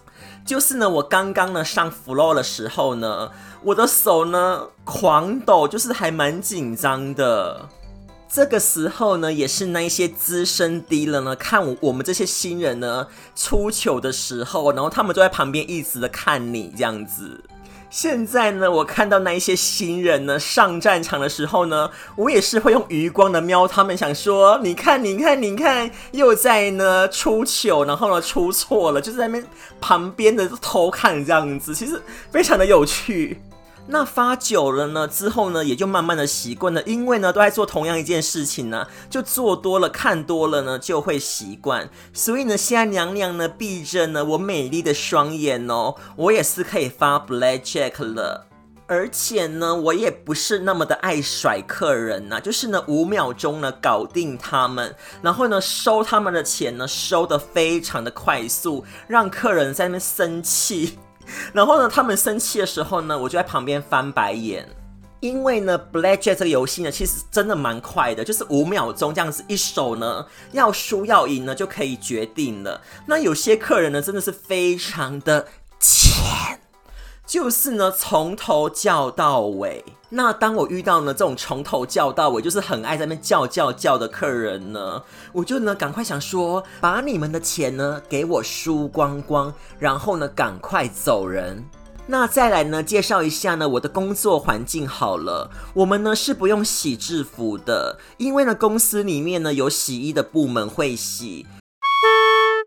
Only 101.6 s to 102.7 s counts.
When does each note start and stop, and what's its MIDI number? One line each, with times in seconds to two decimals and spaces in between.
101.84 102.51 85
102.03 102.60 69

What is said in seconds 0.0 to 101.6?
就是呢，我刚刚呢上 floor 的时候呢，我的手呢狂抖，就是还蛮紧张的。这个时候呢，也是那一些资深 dealer 呢，看我我们这些新人呢出糗的时候，然后他们就在旁边一直的看你这样子。现在呢，我看到那一些新人呢上战场的时候呢，我也是会用余光的瞄他们，想说，你看，你看，你看，又在呢出糗，然后呢出错了，就是在那边旁边的偷看这样子，其实非常的有趣。那发久了呢，之后呢，也就慢慢的习惯了，因为呢，都在做同样一件事情呢，就做多了，看多了呢，就会习惯。所以呢，现在娘娘呢，闭着呢，我美丽的双眼哦，我也是可以发 Blackjack 了。而且呢，我也不是那么的爱甩客人呐，就是呢，五秒钟呢，搞定他们，然后呢，收他们的钱呢，收得非常的快速，让客人在那边生气。然后呢，他们生气的时候呢，我就在旁边翻白眼，因为呢，Blackjack 这个游戏呢，其实真的蛮快的，就是五秒钟这样子一手呢，要输要赢呢就可以决定了。那有些客人呢，真的是非常的欠。就是呢，从头叫到尾。那当我遇到呢这种从头叫到尾，就是很爱在那边叫叫叫的客人呢，我就呢赶快想说，把你们的钱呢给我输光光，然后呢赶快走人。那再来呢介绍一下呢我的工作环境好了，我们呢是不用洗制服的，因为呢公司里面呢有洗衣的部门会洗。